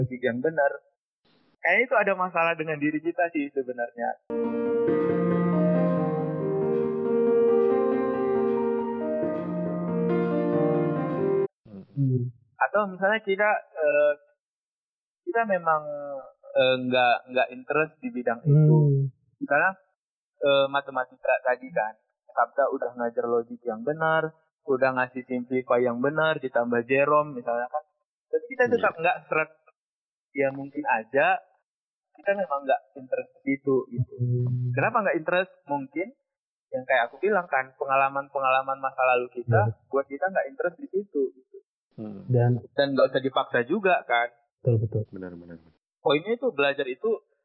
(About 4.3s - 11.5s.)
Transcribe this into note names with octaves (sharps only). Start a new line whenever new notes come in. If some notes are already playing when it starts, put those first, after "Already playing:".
Already playing: A#3 D4
A#3
A#3
F3
F3
F3
D#4
C4
D#3
C4
G3
A#3
A#3
A#3
A#3
G4
C4
C4
G4
A#3
A#4
A#4
D#4
F3
D#4
F3
A#3
F4
D4
D#3
F4
C4
G3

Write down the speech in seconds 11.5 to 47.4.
Hmm. Atau misalnya kita uh, kita memang uh, nggak nggak interest di bidang hmm. itu. Misalnya uh, matematika tadi kan, Sabda udah ngajar logik yang benar, udah ngasih simplify yang benar, ditambah Jerome misalnya kan. Tapi kita tetap yeah. nggak seret. Ya mungkin aja kita memang nggak interest di situ gitu. Hmm. Kenapa nggak interest? Mungkin yang kayak aku bilang kan pengalaman-pengalaman masa lalu kita yeah. buat kita nggak interest di situ gitu. hmm. dan dan nggak usah dipaksa juga kan betul betul benar benar poinnya itu belajar itu